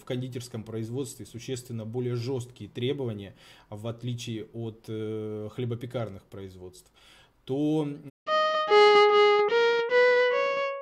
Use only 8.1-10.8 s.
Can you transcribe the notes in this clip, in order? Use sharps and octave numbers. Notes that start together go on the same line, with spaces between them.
D#5
G#4
G#4
A#4
B4
C#5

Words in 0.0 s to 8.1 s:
кондитерском производстве существенно более жесткие требования, в отличие от э, хлебопекарных производств то